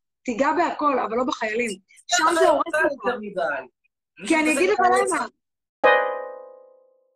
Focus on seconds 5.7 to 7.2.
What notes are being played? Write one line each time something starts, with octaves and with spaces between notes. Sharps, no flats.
B4 C5 D5 D#5 G#5